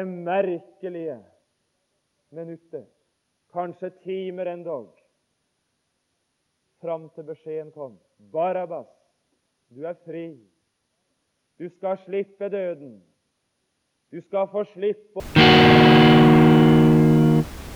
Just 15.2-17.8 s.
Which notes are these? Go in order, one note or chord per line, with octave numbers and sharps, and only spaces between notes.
D#3 A#3 F#4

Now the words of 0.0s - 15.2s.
merkelige minutter, kanskje timer endog, fram til beskjeden kom. Barabas, du er fri. Du skal slippe døden. Du skal få slippe